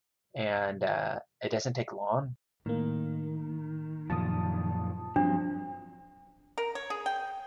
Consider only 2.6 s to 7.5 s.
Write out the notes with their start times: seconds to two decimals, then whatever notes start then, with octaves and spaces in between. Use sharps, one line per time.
2.66 A2 D#3 A#3
4.10 F#2 A#2 F3 A5 D#6
5.16 G2 F3 F#3 C4 D4
6.58 A#4
6.75 C#5
6.90 G#4
7.06 G5